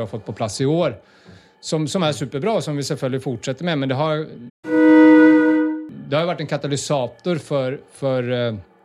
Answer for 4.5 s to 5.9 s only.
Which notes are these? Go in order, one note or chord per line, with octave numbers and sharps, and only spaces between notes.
D#4 B4